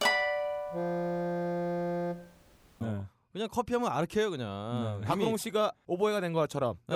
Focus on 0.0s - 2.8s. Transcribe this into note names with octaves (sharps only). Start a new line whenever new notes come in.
D5 F#5 B5
F3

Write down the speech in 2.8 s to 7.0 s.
네. 그냥 커피하면 아르케요 그냥. 네. 박근홍 씨가 오보에가 된 것처럼 네.